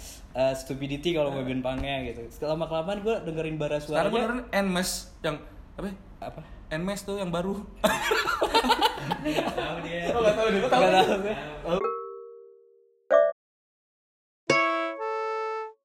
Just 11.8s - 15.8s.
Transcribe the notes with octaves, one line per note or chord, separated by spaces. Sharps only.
G4 A#4
C5 D5 E5 D6
E4 C#5
A4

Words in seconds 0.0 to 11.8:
uh, stupidity kalau gue pangnya gitu lama kelamaan gue dengerin bara Sekarang gue dengerin Nmes yang apa? apa Nmes tuh yang baru. tahu dia Oh, nggak tahu deh. Lo Nggak tahu gue. Tahu